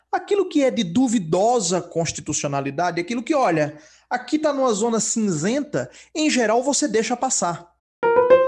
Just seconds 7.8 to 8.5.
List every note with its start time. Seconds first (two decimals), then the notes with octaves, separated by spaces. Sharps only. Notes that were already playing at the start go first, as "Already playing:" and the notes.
8.03 A#4
8.16 B4
8.30 C5